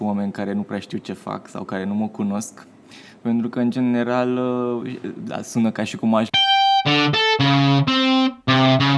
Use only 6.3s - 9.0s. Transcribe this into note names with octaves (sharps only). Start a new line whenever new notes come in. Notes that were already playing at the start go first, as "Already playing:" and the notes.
G5
D3
A4
C#3
C4
C3
C#3